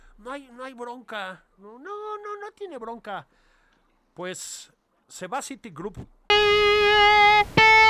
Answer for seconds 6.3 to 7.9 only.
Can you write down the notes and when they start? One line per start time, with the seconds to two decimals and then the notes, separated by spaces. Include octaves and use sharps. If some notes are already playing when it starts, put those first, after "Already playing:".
Already playing: G#4
7.58 A4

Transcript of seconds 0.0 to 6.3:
no hay, no hay bronca, no, no, no, no tiene bronca. Pues se va Citigroup